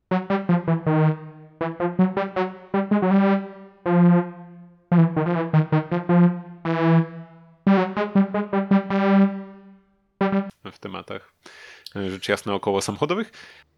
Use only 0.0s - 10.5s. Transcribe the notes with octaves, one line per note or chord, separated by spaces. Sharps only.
F#3
G3
F3
E3
D#3
E3
F3
F#3
G3
F#3
G3
G#3
F#3
G3
F3
F3
E3
D#3
F3
E3
D#3
D#3
F3
F3
E3
G3
F#3
G#3
G3
G#3
G3
G3
G3
G3
G3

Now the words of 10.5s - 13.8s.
w tematach rzecz jasna około samochodowych.